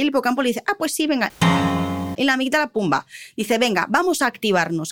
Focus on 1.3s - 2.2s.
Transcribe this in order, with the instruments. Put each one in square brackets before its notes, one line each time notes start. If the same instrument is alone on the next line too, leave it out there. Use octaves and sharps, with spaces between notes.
[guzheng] F#2 F3 G#3 C4 A#5 C6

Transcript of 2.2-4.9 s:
Y la amígdala, pumba. Dice, venga, vamos a activarnos.